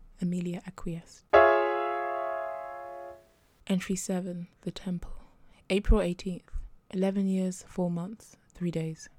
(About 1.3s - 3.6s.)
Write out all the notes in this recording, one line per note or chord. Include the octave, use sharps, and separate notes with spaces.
F4 G#4 C#5 E5 F5